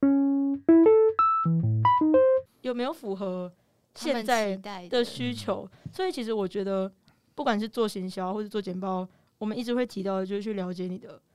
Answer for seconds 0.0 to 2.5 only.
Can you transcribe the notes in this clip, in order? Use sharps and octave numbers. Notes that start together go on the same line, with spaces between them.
C#4
E4
A4
E6
E3
A2
B5
D#4
C5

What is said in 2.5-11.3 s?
有没有符合现在的需求，所以其实我觉得不管是做行销或者做简报，我们一直会提到的就是去了解你的